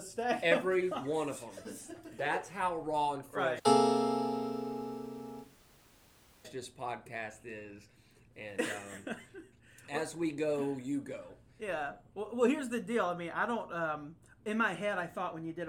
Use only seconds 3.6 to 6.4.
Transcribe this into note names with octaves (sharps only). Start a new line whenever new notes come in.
C3 A#3 G#4 A4 F5